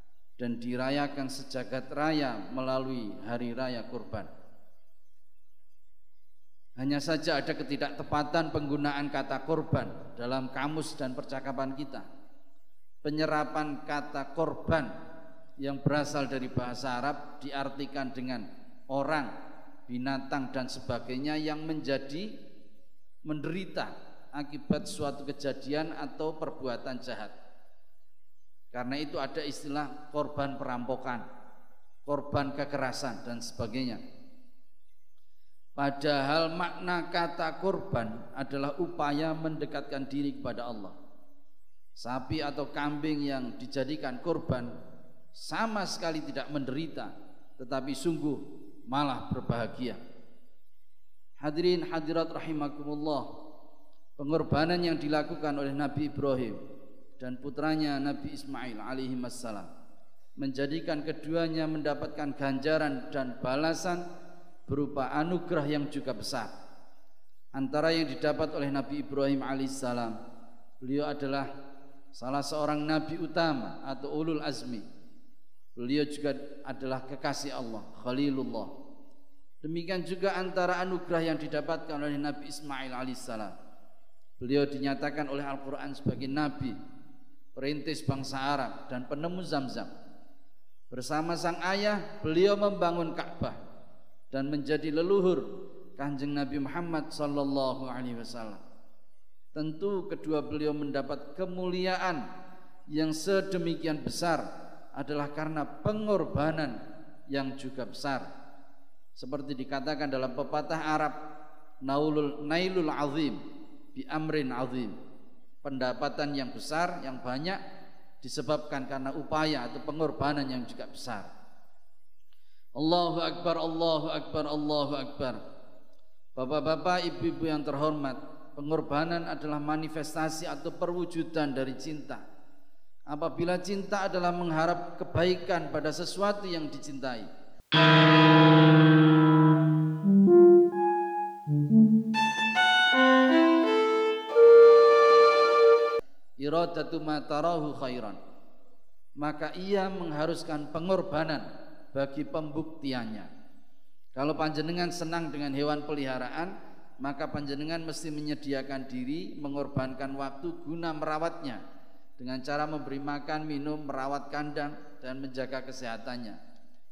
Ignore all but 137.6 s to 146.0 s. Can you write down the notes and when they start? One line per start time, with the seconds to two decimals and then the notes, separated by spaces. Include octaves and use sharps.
137.74 D#3 E4
140.02 G3
140.27 F4
140.72 G#5
141.46 D3
141.70 A3
142.14 A5
142.55 F#5
142.95 C4
143.31 E4
143.65 A4
144.35 A#4 D5